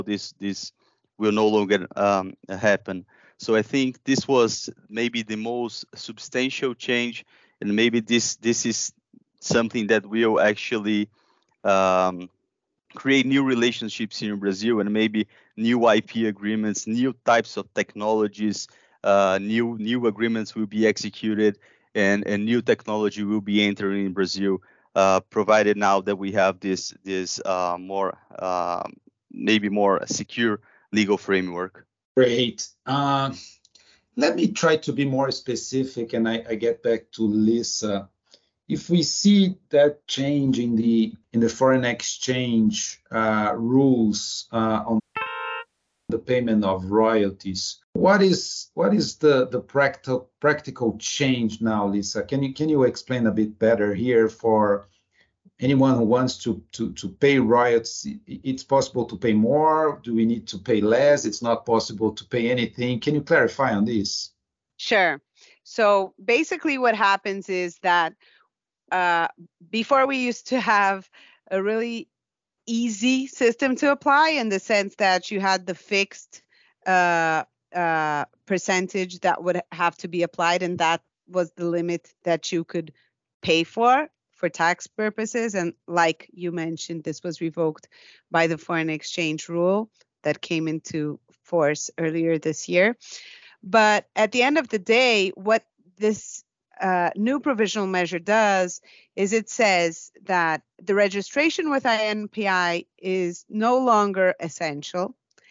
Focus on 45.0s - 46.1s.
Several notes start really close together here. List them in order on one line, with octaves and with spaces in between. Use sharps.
A4 C5 A#4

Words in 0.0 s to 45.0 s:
This this will no longer um, happen. So I think this was maybe the most substantial change, and maybe this this is something that will actually um, create new relationships in Brazil and maybe new IP agreements, new types of technologies, uh, new new agreements will be executed, and and new technology will be entering in Brazil, uh, provided now that we have this this uh, more um, maybe more secure legal framework. Great. Uh, let me try to be more specific, and I, I get back to Lisa if we see that change in the in the foreign exchange uh, rules uh, on